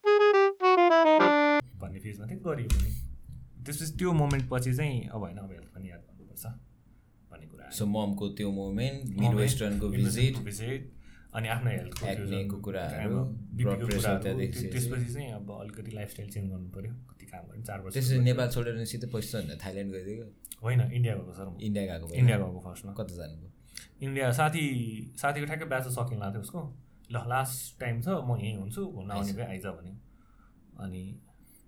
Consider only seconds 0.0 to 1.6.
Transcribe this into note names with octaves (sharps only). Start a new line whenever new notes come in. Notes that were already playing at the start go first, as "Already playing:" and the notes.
G#4
G#4
G4
F#4
F4
E4
D#4
F3 G3 D4